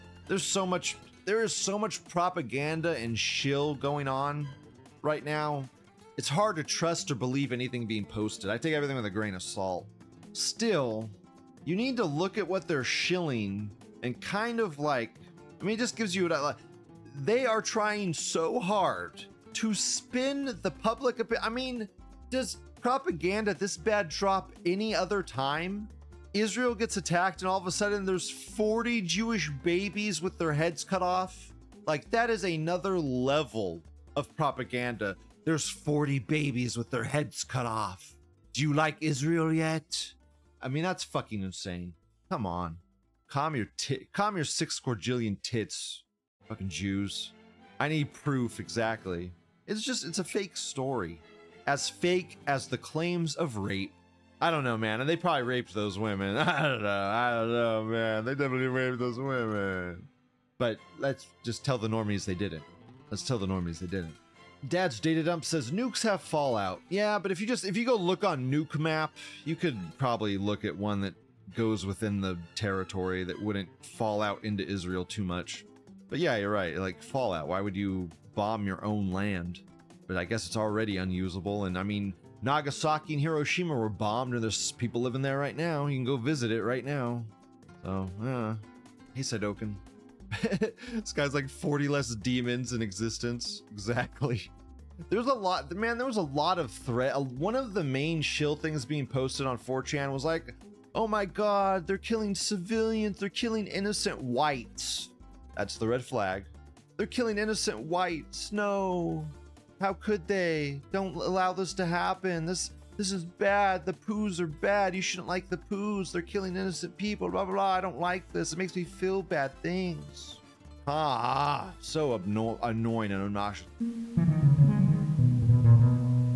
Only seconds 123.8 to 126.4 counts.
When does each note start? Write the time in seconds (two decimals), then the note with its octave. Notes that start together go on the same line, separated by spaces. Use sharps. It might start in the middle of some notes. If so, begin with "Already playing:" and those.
Already playing: A#3
124.17 E3
124.28 D#3
124.42 C#3
124.58 C#3
124.64 A#3
124.68 G#3
124.78 F#3
124.88 D#3
125.19 B2
125.42 A#2
125.49 B2
125.64 A#2
125.79 B2